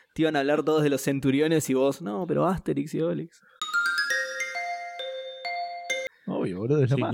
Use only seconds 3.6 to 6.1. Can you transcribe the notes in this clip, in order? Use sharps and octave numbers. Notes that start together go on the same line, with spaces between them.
D#6
F6
G6
G#6
C5 A#6
C7
F5
C5
F5
C5 C7